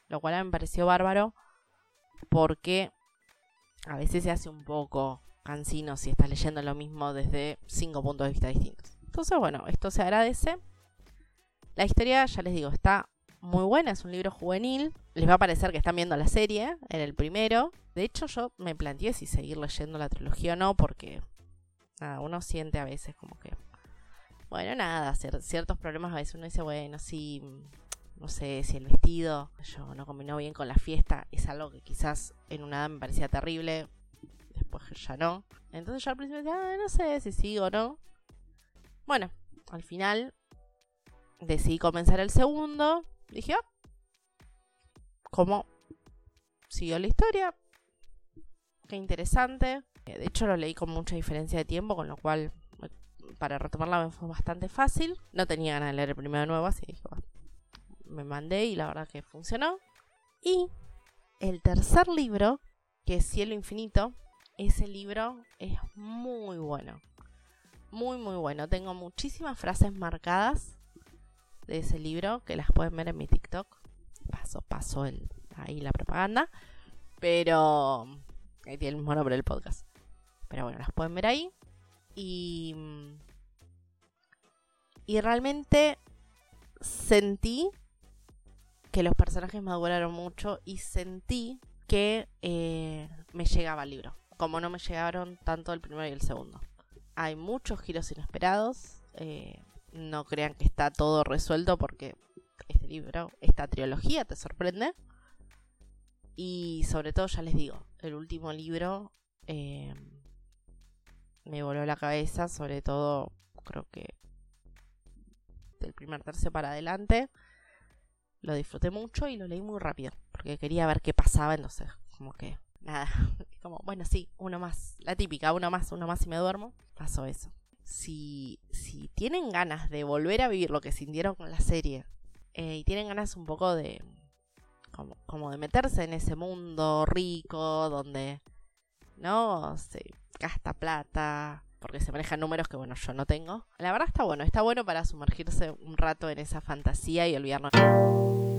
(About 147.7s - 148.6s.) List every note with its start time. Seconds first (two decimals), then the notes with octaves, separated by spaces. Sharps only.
147.73 A#2 G3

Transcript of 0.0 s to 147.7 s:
Lo cual me pareció bárbaro porque a veces se hace un poco cansino si estás leyendo lo mismo desde cinco puntos de vista distintos. Entonces, bueno, esto se agradece. La historia, ya les digo, está muy buena, es un libro juvenil. Les va a parecer que están viendo la serie, en el primero. De hecho, yo me planteé si seguir leyendo la trilogía o no, porque nada, uno siente a veces como que, bueno, nada, ciertos problemas a veces uno dice, bueno, sí, no sé si el vestido yo no combinó bien con la fiesta, es algo que quizás en una edad me parecía terrible, después ya no. Entonces yo al principio decía, ah, no sé si sigo o no. Bueno, al final decidí comenzar el segundo. Dije, oh, ¿cómo siguió la historia? Qué interesante. Eh, de hecho lo leí con mucha diferencia de tiempo, con lo cual para retomarla fue bastante fácil. No tenía ganas de leer el primero de nuevo, así dije, me mandé y la verdad que funcionó. Y el tercer libro, que es Cielo Infinito, ese libro es muy bueno. Muy, muy bueno. Tengo muchísimas frases marcadas de ese libro que las pueden ver en mi TikTok. Paso, paso el, ahí la propaganda. Pero ahí tiene el mismo nombre del podcast. Pero bueno, las pueden ver ahí. Y, y realmente sentí que los personajes maduraron mucho y sentí que eh, me llegaba el libro, como no me llegaron tanto el primero y el segundo. Hay muchos giros inesperados, eh, no crean que está todo resuelto porque este libro, esta trilogía te sorprende. Y sobre todo, ya les digo, el último libro eh, me voló la cabeza, sobre todo creo que del primer tercio para adelante lo disfruté mucho y lo leí muy rápido, porque quería ver qué pasaba, entonces, como que, nada, como, bueno, sí, uno más, la típica, uno más, uno más y me duermo, pasó eso. Si, si tienen ganas de volver a vivir lo que sintieron con la serie eh, y tienen ganas un poco de, como, como de meterse en ese mundo rico donde ¿no? Se gasta plata, porque se manejan números que, bueno, yo no tengo. La verdad está bueno, está bueno para sumergirse un rato en esa fantasía y olvidarnos